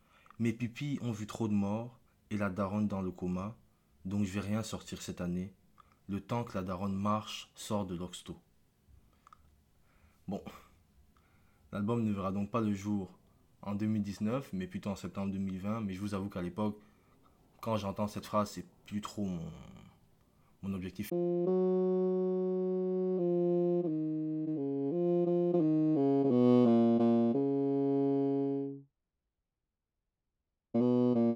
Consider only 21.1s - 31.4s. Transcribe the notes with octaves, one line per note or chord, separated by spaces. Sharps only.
F3
F#3
F3
F3
D#3
D#3
C#3
F3
F3
F3
D#3
C#3
C#3
B2
A#2
A#2
C#3
A#2
B2
A#2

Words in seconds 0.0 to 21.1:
Mes pupilles ont vu trop de morts et la daronne dans le coma, donc je vais rien sortir cette année, le temps que la daronne marche, sort de l'oxto. Bon, l'album ne verra donc pas le jour en 2019, mais plutôt en septembre 2020. Mais je vous avoue qu'à l'époque, quand j'entends cette phrase, c'est plus trop mon, mon objectif